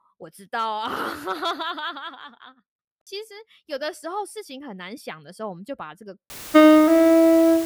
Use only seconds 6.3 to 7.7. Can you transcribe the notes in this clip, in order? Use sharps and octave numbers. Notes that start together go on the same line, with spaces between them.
D#4
E4